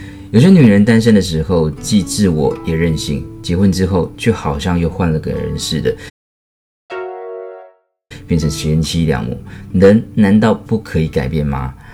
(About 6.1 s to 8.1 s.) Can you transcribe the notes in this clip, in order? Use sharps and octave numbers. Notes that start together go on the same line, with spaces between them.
F#4 A#4 C#5 E5 F5